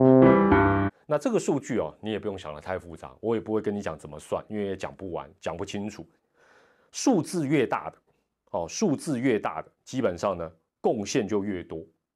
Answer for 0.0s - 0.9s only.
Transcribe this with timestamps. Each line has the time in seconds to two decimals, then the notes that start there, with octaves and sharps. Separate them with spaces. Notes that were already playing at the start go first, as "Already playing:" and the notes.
Already playing: C3
0.22 E3 G3
0.52 G2